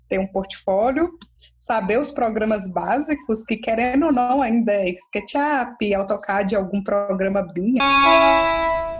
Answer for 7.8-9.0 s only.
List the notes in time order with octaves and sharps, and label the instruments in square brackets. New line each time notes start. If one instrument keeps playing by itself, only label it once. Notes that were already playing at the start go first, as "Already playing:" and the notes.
Already playing: [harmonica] C#4
[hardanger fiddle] E4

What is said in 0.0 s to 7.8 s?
ter um portfólio, saber os programas básicos, que querendo ou não, ainda é SketchUp, AutoCAD, algum programa BIM,